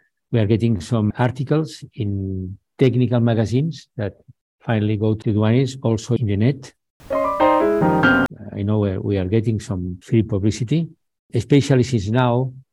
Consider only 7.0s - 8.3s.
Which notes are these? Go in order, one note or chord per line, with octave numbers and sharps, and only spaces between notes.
C#4 D#5 C6
D5 B5 D6
D#4 C5 D5 G5 A#5 C6
G#3 E4
F#1 D#3 F3 G3 D#4 A#4
F#1 C3 B3 C4 F6 G6